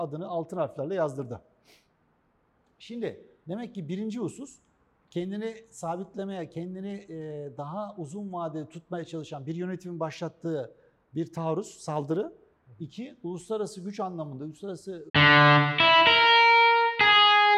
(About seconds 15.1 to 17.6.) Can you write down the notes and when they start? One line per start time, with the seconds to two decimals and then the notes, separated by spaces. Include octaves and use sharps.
15.16 D3
15.80 E4
16.07 A#4
17.01 G#4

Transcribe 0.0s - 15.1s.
adını altın harflerle yazdırdı. Şimdi demek ki birinci husus kendini sabitlemeye, kendini e, daha uzun vadede tutmaya çalışan bir yönetimin başlattığı bir taarruz, saldırı. İki, uluslararası güç anlamında, uluslararası